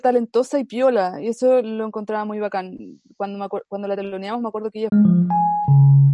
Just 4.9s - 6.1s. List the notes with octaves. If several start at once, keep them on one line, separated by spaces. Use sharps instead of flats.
G#3
F3
G#5
C#3